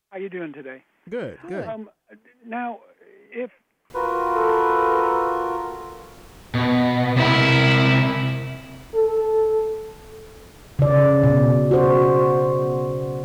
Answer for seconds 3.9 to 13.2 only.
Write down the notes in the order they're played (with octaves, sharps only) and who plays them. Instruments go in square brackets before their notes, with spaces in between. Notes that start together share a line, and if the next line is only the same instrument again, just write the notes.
[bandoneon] F4 F#4 A#4 [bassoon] B4
[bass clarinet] A4
[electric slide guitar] B2
[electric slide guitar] C3 A#4 [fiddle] E4
[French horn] A4
[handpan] C#3 D5
B2
F#4 C5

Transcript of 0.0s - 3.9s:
how you doing today? Good, good. Um, now, if